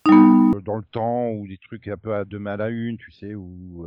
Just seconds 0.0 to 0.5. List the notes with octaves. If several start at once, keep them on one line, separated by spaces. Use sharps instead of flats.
G3 B3 D#4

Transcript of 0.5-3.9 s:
dans le temps, ou des trucs un peu à deux mains à la une, tu sais, où